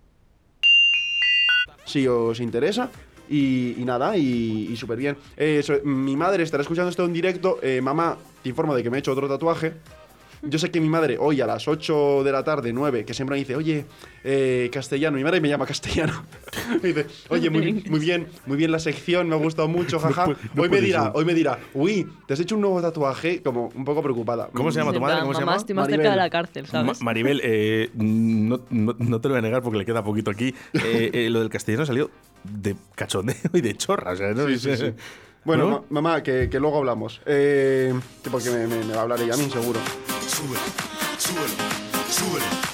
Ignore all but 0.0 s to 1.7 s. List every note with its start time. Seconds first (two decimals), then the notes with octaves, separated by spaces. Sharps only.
0.63 F7
0.94 D#7
1.22 B6
1.49 F#6